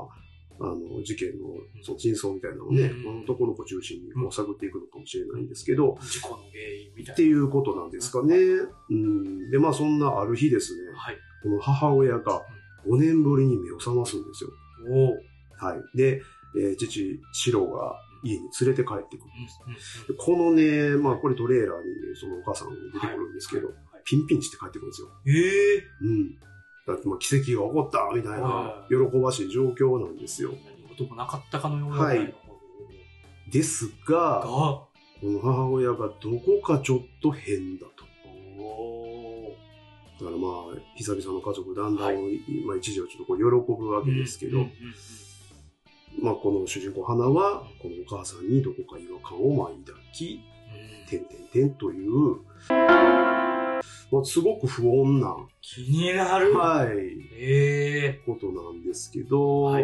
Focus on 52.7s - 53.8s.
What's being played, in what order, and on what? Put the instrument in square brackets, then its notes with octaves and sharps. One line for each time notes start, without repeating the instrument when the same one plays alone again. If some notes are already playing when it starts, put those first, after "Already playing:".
Already playing: [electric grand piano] C4 E4
[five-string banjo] A#3 C#4 F4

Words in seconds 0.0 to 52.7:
あ、あの、事件の、その真相みたいなのをね、うん男の子中心にこう探っていくのかもしれないんですけど、事故の原因みたいな。っていうことなんですかね。うん。で、まあ、そんなある日ですね、はい。この母親が 5年ぶりに目を覚ますんですよ。おはい。で、えー父、シロが家に連れて帰ってくる。うんでこのね、まあこれトレーラーにそのお母さん出てくるんですけど、はいはいピンピンして帰ってくるんですよ。ええうん。だってまあ奇跡が起こったみたいなは、喜ばしい状況なんですよ。何事もなかったかのような。はい。ですが、が、この母親がどこかちょっと変だと。だからまあ、久々の家族団らん、はまあ一時はちょっとこう喜ぶわけですけど、うんうんうんまあこの主人公花は、このお母さんにどこか違和感をまあ抱き、うん。てんてんてんという、